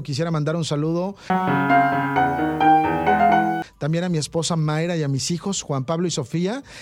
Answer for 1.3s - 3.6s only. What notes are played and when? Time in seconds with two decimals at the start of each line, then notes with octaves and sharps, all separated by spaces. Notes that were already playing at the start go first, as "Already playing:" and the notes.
Already playing: F#3 F#5
1.47 C#3
1.69 C4 F5
1.92 C#3
2.16 E2 F#5
2.38 D#3
2.60 D#3 G5
2.84 E2
3.06 G#3 F#5
3.19 F5
3.29 E3 F#5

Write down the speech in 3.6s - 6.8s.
también a mi esposa Mayra y a mis hijos, Juan Pablo y Sofía.